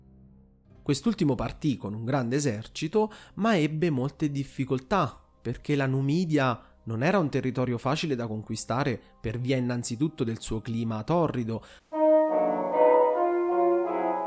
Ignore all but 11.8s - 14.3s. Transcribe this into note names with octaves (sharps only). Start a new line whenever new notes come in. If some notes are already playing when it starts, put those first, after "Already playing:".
D#4
G2 D3 E3 F#3 A#3 D4
C#2 D#4 B4
F4
F#3 F4
C2 C3 F#3 E4 G#4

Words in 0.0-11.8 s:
Quest'ultimo partì con un grande esercito, ma ebbe molte difficoltà, perché la Numidia non era un territorio facile da conquistare per via innanzitutto del suo clima torrido,